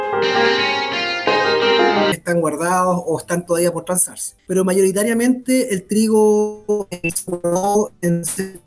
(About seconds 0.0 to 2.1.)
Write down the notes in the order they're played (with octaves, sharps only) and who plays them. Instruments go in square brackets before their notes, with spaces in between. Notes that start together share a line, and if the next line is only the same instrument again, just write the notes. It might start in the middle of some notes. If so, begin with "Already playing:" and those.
Already playing: [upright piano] G#4 C5
G4 A#4
[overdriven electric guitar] C4
[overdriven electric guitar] A#3 [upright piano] G4 A#4
[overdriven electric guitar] C4
C#4
F4
[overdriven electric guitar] D#4 [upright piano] G#4 C5
[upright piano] G4 A#4
[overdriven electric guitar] C4 [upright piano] G4 A#4
[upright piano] F4 G#4
[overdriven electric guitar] G#3
[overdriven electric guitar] G3 [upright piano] D#4 G4